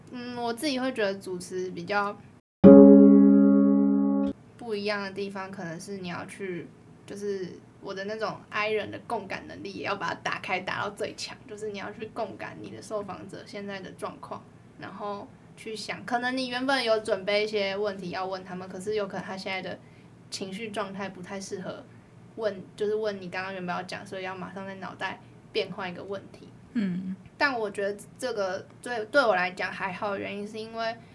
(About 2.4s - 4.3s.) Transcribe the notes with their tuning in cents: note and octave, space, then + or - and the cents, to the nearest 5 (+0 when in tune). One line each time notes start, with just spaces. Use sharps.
G#3 -35 C#4 +0 G#4 +0